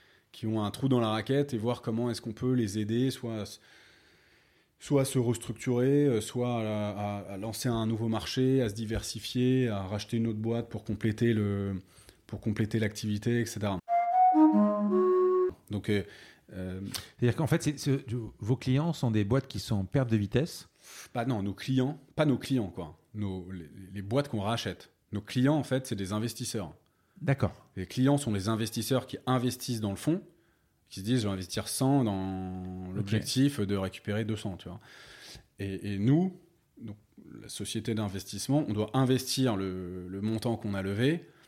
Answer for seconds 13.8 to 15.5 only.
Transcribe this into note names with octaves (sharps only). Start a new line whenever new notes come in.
F5
F#5
D#4
G#3
F#4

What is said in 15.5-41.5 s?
Donc, euh, euh, C'est-à-dire qu'en fait, vos clients sont des boîtes qui sont en perte de vitesse? Pas non, nos clients, pas nos clients quoi. Nos les, les boîtes qu'on rachète. Nos clients en fait, c'est des investisseurs. D'accord. Les clients sont les investisseurs qui investissent dans le fonds, qui se disent je vais investir 100 dans l'objectif de récupérer 200, tu vois. Et, et nous, donc, la société d'investissement, on doit investir le, le montant qu'on a levé